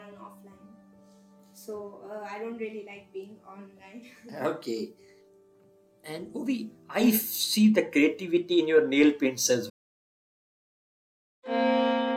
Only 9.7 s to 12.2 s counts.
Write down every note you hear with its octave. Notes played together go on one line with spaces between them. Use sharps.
A#3 C4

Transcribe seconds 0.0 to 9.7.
on offline so uh, i don't really like being online Okay. And Ovi, I see the creativity in your nail paints as